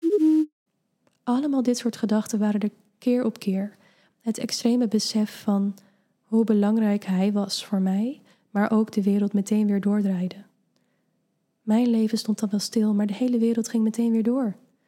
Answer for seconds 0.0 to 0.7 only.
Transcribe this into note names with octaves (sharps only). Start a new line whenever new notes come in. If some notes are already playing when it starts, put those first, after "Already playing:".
E4
G#4
D#4